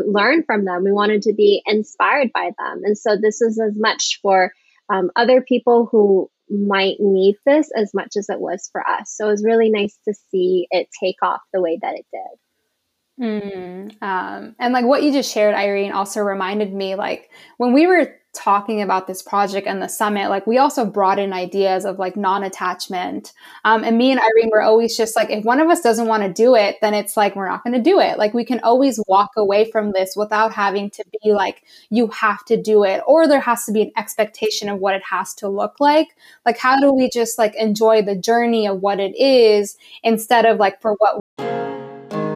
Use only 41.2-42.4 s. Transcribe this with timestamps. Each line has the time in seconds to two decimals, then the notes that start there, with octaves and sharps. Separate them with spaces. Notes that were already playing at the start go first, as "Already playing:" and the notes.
41.38 C#3 F3 A#3 G#4
42.11 D#3 G#3